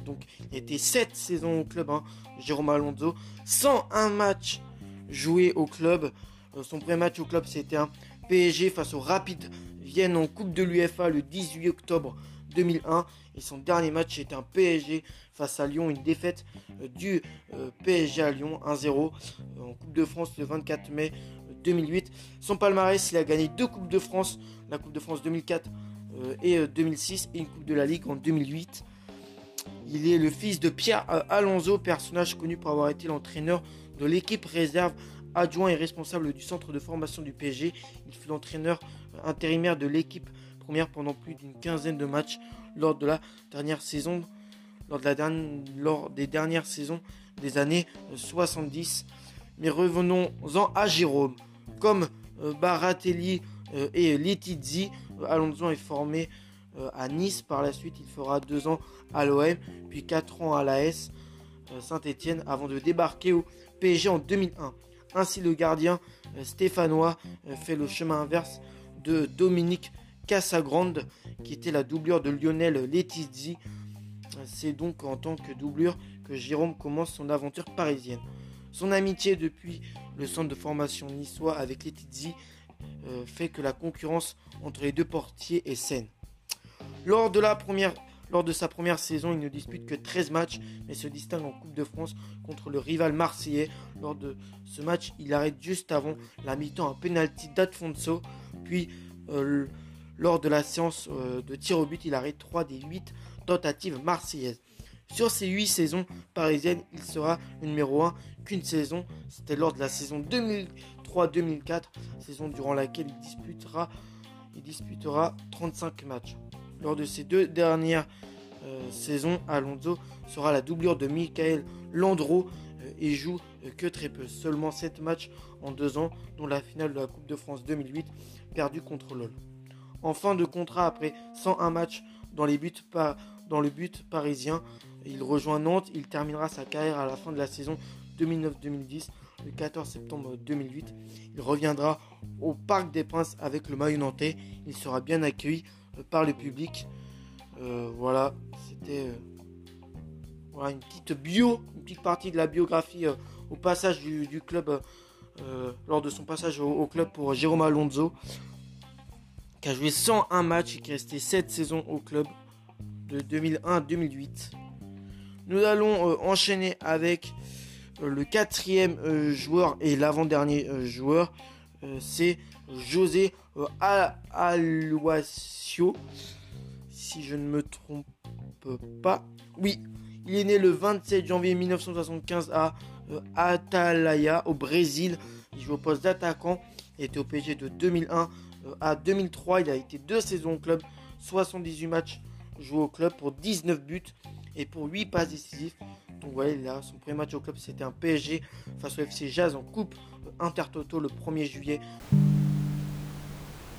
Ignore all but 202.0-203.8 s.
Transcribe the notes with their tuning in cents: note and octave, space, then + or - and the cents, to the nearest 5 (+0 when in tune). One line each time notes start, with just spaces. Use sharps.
D3 +0 G3 +5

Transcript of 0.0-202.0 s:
Donc, il a été 7 saisons au club, hein, Jérôme Alonso. 101 matchs joués au club. Euh, son premier match au club, c'était un PSG face au Rapid Vienne en Coupe de l'UFA le 18 octobre 2001 et son dernier match était un PSG face à Lyon, une défaite euh, du euh, PSG à Lyon 1-0 en Coupe de France le 24 mai 2008. Son palmarès, il a gagné deux Coupes de France, la Coupe de France 2004 et 2006 et une Coupe de la Ligue en 2008. Il est le fils de Pierre Alonso, personnage connu pour avoir été l'entraîneur de l'équipe réserve adjoint et responsable du centre de formation du PSG. Il fut l'entraîneur intérimaire de l'équipe première pendant plus d'une quinzaine de matchs lors de la dernière saison, lors, la des dernières saisons des années 70. Mais revenons-en à Jérôme. Comme euh, Baratelli euh, et Letizzi, Alonso est formé euh, à Nice. Par la suite, il fera deux ans à l'OM, puis quatre ans à l'AS Saint-Etienne avant de débarquer au PSG en 2001. Ainsi, le gardien euh, stéphanois euh, fait le chemin inverse de Dominique Casagrande, qui était la doublure de Lionel Letizzi. C'est donc en tant que doublure que Jérôme commence son aventure parisienne. Son amitié depuis le centre de formation niçois avec Letizzi euh, fait que la concurrence entre les deux portiers est saine. Lors de la première sa première saison, il ne dispute que 13 matchs, mais se distingue en Coupe de France contre le rival marseillais. Lors de ce match, il arrête juste avant la mi-temps un penalty d'Alfonso. Puis, euh, lors de la séance euh, de tir au but, il arrête 3 des 8 tentatives marseillaises. Sur ces 8 saisons parisiennes, il sera le numéro 1 qu'une saison. C'était lors de la saison 2003-2004, saison durant laquelle il disputera, il disputera 35 matchs. Lors de ces deux dernières euh, saisons, Alonso sera la doublure de Michael Landreau euh, et joue euh, que très peu, seulement 7 matchs en 2 ans, dont la finale de la Coupe de France 2008 perdue contre LOL. En fin de contrat après 101 matchs dans, les buts dans le but parisien, il rejoint Nantes, il terminera sa carrière à la fin de la saison 2009-2010 le 14 septembre 2008. Il reviendra au Parc des Princes avec le maillot nantais. Il sera bien accueilli par le public. Euh, voilà, c'était euh, une petite bio, une petite partie de la biographie euh, au passage du, club, lors de son passage au, club pour Jérôme Alonso, qui a joué 101 matchs et qui est resté 7 saisons au club de 2001 à 2008. Nous allons enchaîner avec le quatrième joueur et l'avant-dernier joueur, c'est José Aluasio, si je ne me trompe pas. Oui, il est né le 27 janvier 1975 à euh, Atalaya, au Brésil. Il joue au poste d'attaquant. Il était au PSG de 2001 euh, à 2003. Il a été deux saisons au club, 78 matchs joués au club pour 19 buts et pour 8 passes décisives. Donc voilà, là, son premier match au club, c'était un PSG face au FC Jazz en Coupe Intertoto le 1er juillet